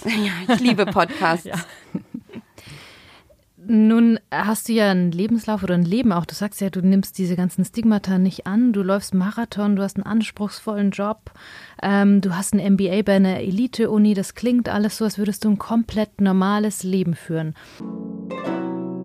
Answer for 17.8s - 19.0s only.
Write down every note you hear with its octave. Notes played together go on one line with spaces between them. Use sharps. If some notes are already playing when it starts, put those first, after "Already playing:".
Already playing: F#2 E3 A3 E4
C5
D5
C3 F#3 B3 E4 E5